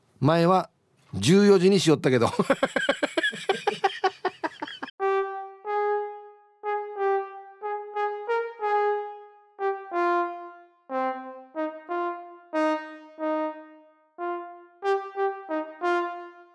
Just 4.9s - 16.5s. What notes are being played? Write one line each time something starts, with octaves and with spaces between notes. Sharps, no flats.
G4
G#4
G#4
G4
G#4
G#4
A#4
G#4
G4
F4
C4
D#4
F4
D#4
D#4
F4
G4
G4
D#4
F4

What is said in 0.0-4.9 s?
前は 14時にしよったけど。